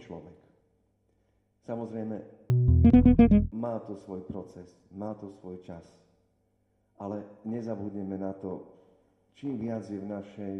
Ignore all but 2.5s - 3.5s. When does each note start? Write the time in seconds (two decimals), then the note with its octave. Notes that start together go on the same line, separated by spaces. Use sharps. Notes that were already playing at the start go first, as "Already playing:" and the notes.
Already playing: B2
2.68 E2
2.84 A#3
2.93 E1 B3
3.05 B3
3.18 E1 A#3
3.31 G#3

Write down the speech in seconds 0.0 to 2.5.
človek. Samozrejme,